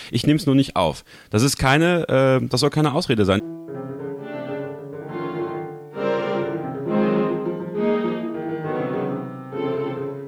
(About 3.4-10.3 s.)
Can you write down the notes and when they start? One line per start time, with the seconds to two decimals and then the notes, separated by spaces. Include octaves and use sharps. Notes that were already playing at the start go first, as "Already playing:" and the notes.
Already playing: E3
3.68 C#3
3.74 C3
3.89 C#3
3.99 D3
4.04 C#3
4.19 A3 D4 G4
4.34 C3
4.48 C#3
4.64 D3
4.78 C#3
4.93 D3
5.01 D#3
5.08 D3 A3 C#4 F4
5.16 D#3
5.24 D3
5.31 D#3
5.39 D3
5.47 D#3
5.54 D3
5.96 C#3 G3 C4 F4 A#4 D5
6.17 D3
6.26 C#3
6.41 D3
6.47 E3
6.53 D#3
6.63 C3
6.75 C#3
6.86 D#3 F3 G#3 C4 F4 G#4
7.00 F#3
7.15 F3
7.30 F3
7.45 F3
7.60 F3
7.74 G#3 A#3 D#4 G#4
7.90 G3
8.04 F3
8.19 E3
8.34 D#3
8.42 E3
8.49 D#3
8.64 D3 D#3 F#3 B3
8.79 C3
8.93 C#3
9.08 C3
9.52 C#3 A3 C4 F4 A4
9.64 C3
9.75 C#3
9.86 C3
9.97 C#3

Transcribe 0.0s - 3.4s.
Ich nehme es nur nicht auf. Das ist keine, äh, das soll keine Ausrede sein.